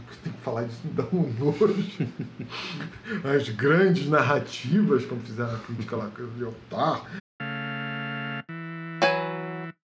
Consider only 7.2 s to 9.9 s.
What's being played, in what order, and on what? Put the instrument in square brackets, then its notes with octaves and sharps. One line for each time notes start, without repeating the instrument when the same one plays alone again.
[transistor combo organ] C#3 A3 F5
E3
[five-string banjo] F#3 B4 G#5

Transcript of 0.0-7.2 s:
tem que falar disso, me dá um nojo. As grandes narrativas, como fizeram a crítica lá, que o Lyotard,